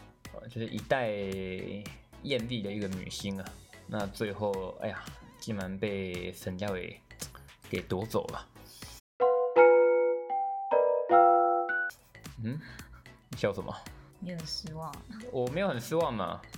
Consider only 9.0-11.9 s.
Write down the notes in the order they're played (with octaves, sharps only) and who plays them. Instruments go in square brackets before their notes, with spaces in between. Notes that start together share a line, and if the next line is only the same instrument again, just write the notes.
[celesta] B4 F5 F#5 C6
F4 B4 G#5 A#5 F6 C#7
G5
A#4 B4 D5 D#5 A#5 B5
F4 B4 F5 G5 E6 F6
F#6